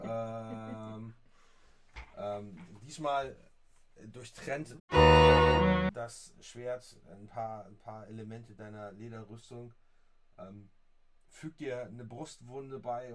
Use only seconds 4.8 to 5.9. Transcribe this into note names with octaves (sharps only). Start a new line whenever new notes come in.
D#2 F#4 B4 A#5
F#3